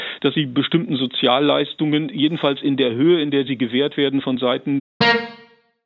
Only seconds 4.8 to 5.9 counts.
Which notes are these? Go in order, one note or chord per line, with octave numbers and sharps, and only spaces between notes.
A#3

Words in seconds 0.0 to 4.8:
dass sie bestimmten Sozialleistungen, jedenfalls in der Höhe, in der sie gewährt werden, von Seiten